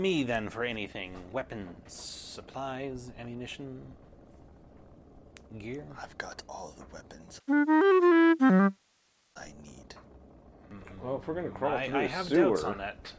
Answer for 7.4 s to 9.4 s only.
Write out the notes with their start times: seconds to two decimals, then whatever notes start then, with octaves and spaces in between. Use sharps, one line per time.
7.48 C#4
7.52 D4
7.67 D#4
7.81 G4
7.91 F#4
8.01 F4
8.11 E4
8.40 C4
8.50 F#3
8.59 G3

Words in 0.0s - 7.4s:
me then for anything? Weapons, supplies, ammunition, gear? I've got all the weapons